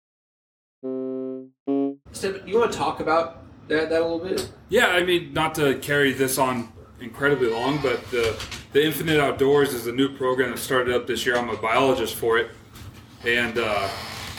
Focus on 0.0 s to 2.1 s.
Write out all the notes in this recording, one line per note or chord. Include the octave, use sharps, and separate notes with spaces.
C3
C#3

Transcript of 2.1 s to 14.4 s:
You want to talk about that that a little bit? Yeah, I mean, not to carry this on incredibly long, but the the Infinite Outdoors is a new program that started up this year. I'm a biologist for it, and uh,